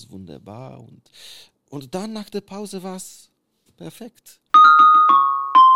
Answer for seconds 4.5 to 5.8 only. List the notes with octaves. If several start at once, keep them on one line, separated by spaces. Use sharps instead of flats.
D#6
F6
D#6
D#6
C#6
C6